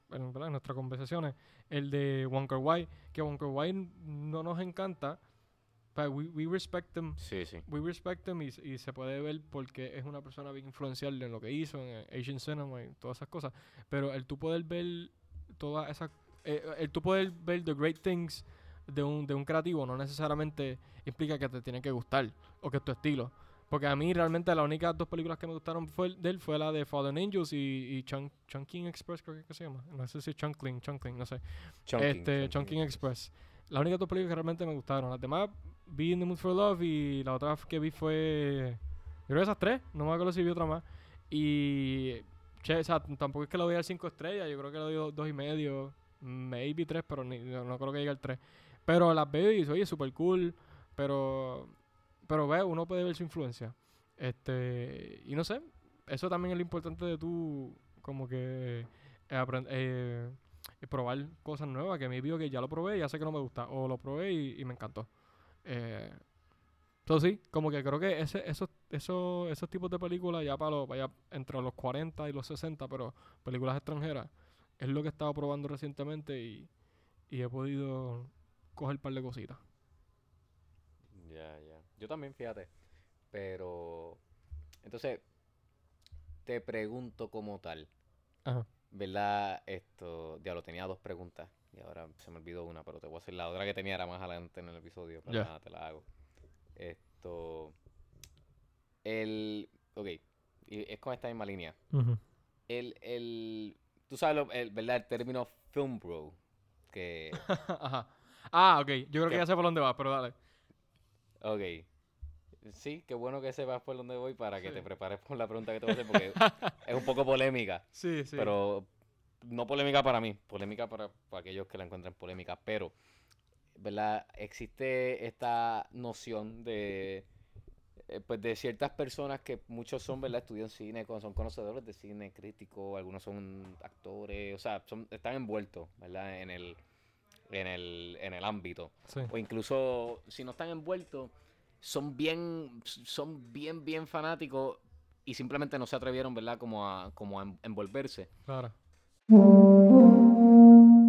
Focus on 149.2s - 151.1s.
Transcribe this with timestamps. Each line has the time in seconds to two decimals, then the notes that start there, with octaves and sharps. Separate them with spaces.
149.29 A3
149.37 G3
149.90 C4
150.00 A#3
150.33 A#3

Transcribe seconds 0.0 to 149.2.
en, en nuestras conversaciones. El de Wonka que Wonka no nos encanta. Pero we, we respect them Sí, sí. we respect him y, y se puede ver porque es una persona bien influencial en lo que hizo en Asian cinema y todas esas cosas. Pero el tú poder ver todas esas... eh, el tú poder ver the great things de un, de un creativo no necesariamente implica que te tiene que gustar o que es tu estilo. Porque a mí realmente las únicas dos películas que me gustaron fue, de él fue la de Fallen Angels y, y Chun- Chunking Express, creo que, se llama. No sé si es Chunkling, Chunkling, no sé Chunking, este, Chunking Express. Las únicas dos películas que realmente me gustaron. Las demás vi In the Mood for Love y la otra que vi fue. Yo creo que esas tres. No me acuerdo si vi otra más. Y. Che, o sea, tampoco es que le doy al 5 estrellas. Yo creo que le doy do- dos y medio. Maybe tres, pero ni- no, no creo que llegue al 3. Pero las veo y digo, oye, super cool. Pero. Pero ve, uno puede ver su influencia. Este. Y no sé. Eso también es lo importante de tú. Como que. aprender. Eh, y probar cosas nuevas que me vio que ya lo probé y ya sé que no me gusta. O lo probé y me encantó. Eh, sí, como que creo que ese, esos, esos, esos tipos de películas ya para los, vaya entre los 40 y los 60, pero películas extranjeras, es lo que he estado probando recientemente y, y he podido coger un par de cositas. Ya, ya. Yo también, fíjate. Pero. Entonces, te pregunto como tal. Ajá. ¿Verdad? Esto. Diablo, tenía dos preguntas. Y ahora se me olvidó una, pero te voy a hacer la otra que tenía era más adelante en el episodio. Pero nada, te la hago. Esto. El. Ok. Y es con esta misma línea. El. el Tú sabes, lo- el, ¿verdad? El término film bro. Que. Ajá. Ah, ok. Yo creo que ya sé por dónde va, pero dale. Ok. Sí, qué bueno que sepas por dónde voy para que te prepares por la pregunta que te voy a hacer porque es un poco polémica. Sí, sí. Pero no polémica para mí, polémica para, para aquellos que la encuentran polémica. Pero, ¿verdad? Existe esta noción de, eh, pues de ciertas personas que muchos son, ¿verdad? Estudian cine, son conocedores de cine, críticos, algunos son actores, o sea, son, están envueltos, ¿verdad? En el, en el, en el ámbito. Sí. O incluso, si no están envueltos, son bien, son bien, bien fanáticos y simplemente no se atrevieron, ¿verdad? Como a, como a en- envolverse. Claro.